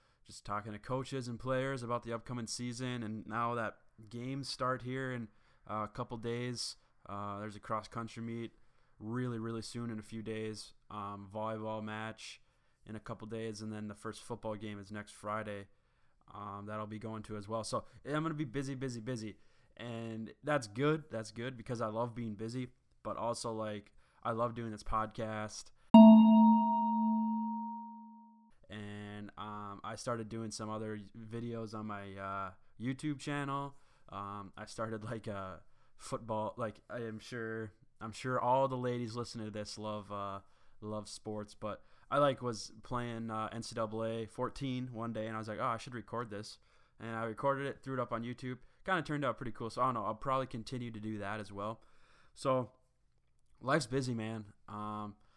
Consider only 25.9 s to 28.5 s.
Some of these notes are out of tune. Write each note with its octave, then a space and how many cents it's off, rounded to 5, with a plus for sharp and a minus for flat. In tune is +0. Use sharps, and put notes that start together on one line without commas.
A3 +0 A#5 +5